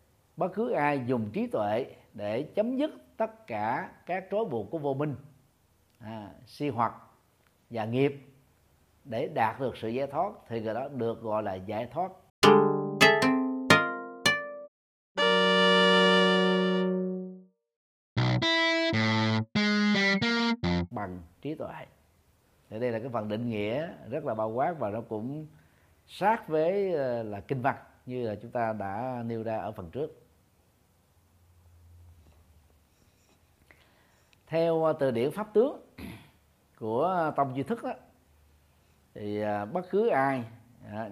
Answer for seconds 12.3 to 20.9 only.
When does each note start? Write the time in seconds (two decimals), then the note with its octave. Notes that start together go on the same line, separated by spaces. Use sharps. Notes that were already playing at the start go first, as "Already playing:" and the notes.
12.43 D3 G3 G#3
13.01 G#4 A4 E5
13.22 C4
13.70 F4 A#4 D#5
14.26 D5
15.17 F#3 A#4 D5
18.17 B1
18.42 E4
18.93 A2
19.56 G#3
19.95 G3
20.22 A#3
20.64 F2